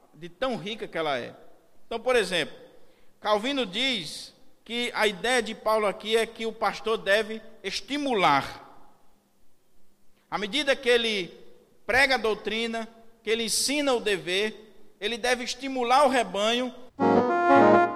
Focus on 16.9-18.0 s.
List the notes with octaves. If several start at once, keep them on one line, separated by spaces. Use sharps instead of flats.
G#2 F#3 A#3 C#4
B3
F4
C#4
A#2 G#3 D#4
F4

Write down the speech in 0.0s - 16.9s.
de tão rica que ela é. Então, por exemplo, Calvino diz que a ideia de Paulo aqui é que o pastor deve estimular. À medida que ele prega a doutrina, que ele ensina o dever, ele deve estimular o rebanho